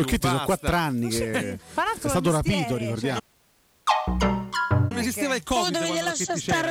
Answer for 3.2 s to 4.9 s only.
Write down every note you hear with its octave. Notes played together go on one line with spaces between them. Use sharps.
D#5 F#5 G#5 A5 C6 D6
B1
B2 G3 A4 A#5 C7
B5 C6 F6 G#6
G2 B2 G3